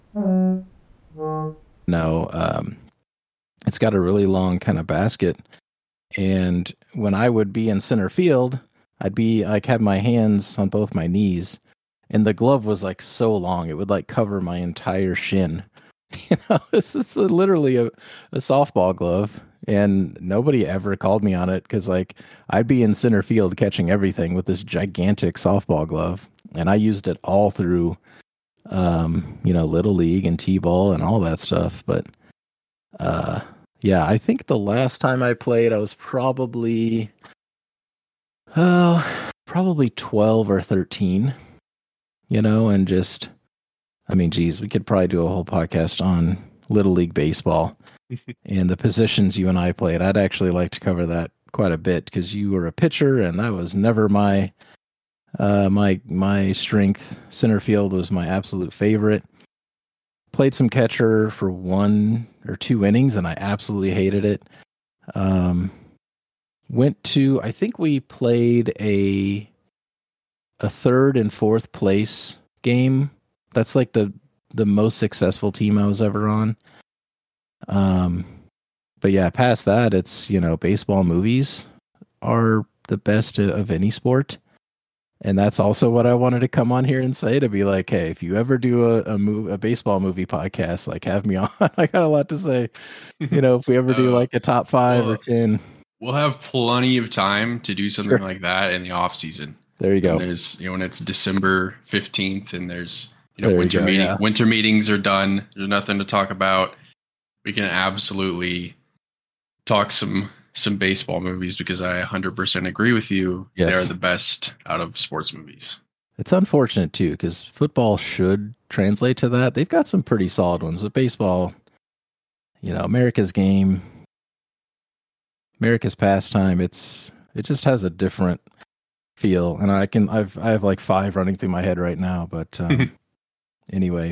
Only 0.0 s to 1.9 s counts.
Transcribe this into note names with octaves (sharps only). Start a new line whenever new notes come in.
G#3
F#3
D#3